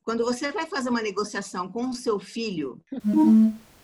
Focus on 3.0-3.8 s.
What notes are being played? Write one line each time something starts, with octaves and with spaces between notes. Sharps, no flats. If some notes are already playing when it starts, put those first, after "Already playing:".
G#3
D#4
A3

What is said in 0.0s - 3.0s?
Quando você vai fazer uma negociação com o seu filho